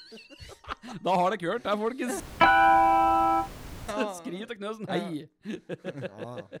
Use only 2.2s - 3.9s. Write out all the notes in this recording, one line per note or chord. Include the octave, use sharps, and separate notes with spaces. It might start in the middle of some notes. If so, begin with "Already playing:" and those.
E4 G5 F#6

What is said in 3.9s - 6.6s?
Ja. Skriv til Knøsen. Hei! Ja,